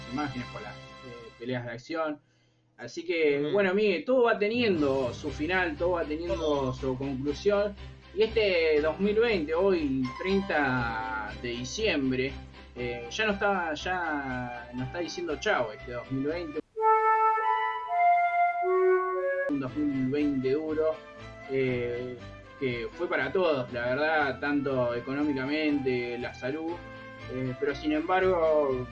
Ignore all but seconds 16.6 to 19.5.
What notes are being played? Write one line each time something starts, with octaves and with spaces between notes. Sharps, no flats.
A4
B5
F5
F#4
C#5